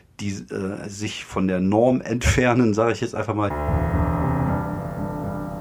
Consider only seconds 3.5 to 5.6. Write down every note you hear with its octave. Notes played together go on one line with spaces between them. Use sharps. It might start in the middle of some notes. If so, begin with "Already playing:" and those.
Already playing: D2
E1
E1
C3
G2
G1
G2
G2